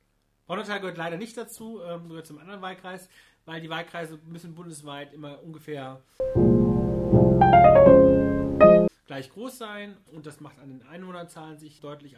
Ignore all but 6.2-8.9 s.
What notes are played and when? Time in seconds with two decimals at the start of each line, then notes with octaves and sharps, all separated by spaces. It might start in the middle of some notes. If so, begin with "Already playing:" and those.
Already playing: C5
6.35 C2 A#2 F3 G#3
7.11 C2 C3 F3 G#3
7.41 G5
7.53 F5
7.64 D#5
7.75 C#5
7.86 F2 C#3 G#3 C5
8.61 F3 G#3 D#5